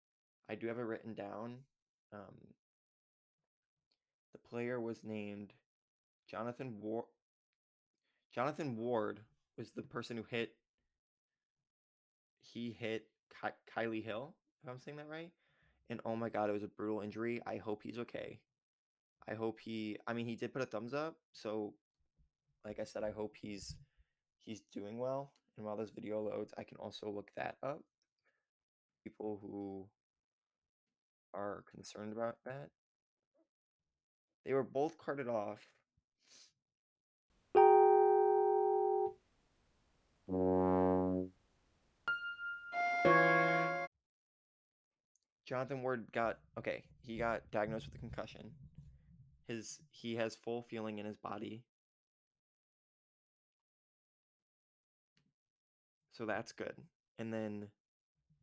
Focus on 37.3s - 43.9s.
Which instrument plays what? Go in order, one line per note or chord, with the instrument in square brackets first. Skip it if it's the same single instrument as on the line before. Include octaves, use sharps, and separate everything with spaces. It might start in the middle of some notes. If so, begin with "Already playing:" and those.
[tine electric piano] F#4 G#4 G5 A#5
[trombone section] F#2
[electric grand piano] F6
[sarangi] F5
[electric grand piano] E3 [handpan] F4 C#5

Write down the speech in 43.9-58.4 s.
Jonathan Ward got okay, he got diagnosed with a concussion. His he has full feeling in his body. So that's good, and then